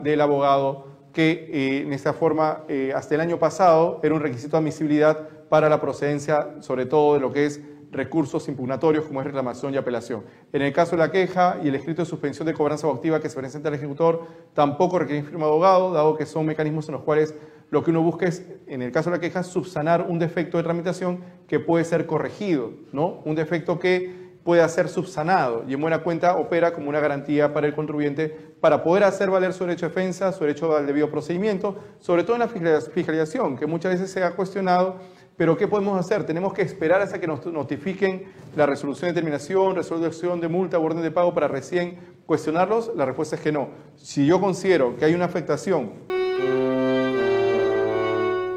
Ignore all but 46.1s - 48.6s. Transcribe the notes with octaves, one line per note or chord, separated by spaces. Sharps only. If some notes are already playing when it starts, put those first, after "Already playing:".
Already playing: F#4
C3 G4
G4
A#2 G4
A2
F#4